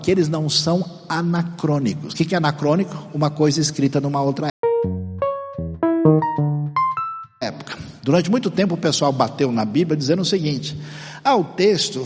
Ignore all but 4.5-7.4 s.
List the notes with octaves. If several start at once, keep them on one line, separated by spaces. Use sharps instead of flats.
A#4
F#2
C#5
E2
E4
D#3
A#5
D3
C6
E6